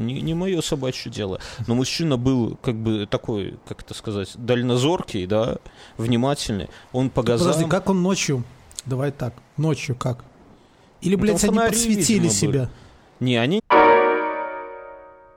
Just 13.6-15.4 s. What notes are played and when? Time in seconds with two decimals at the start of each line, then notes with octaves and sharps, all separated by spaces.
13.70 D#4 F#4 A#4 C#5 D5 B5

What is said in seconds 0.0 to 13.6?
Не, не мое собачье дело. Но мужчина был как бы такой, как это сказать, дальнозоркий, да, внимательный. Он по газам... Подожди, как он ночью? Давай так. Ночью как? Или, блядь, они подсветили себя? Были. Не, они